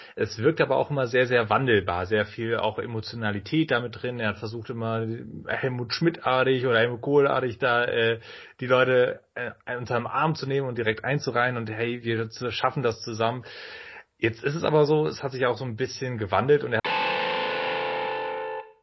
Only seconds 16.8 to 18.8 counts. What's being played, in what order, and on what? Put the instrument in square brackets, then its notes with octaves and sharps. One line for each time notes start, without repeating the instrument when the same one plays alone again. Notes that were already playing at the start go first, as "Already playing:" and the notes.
[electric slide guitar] A4 B4 C5 G#5 A5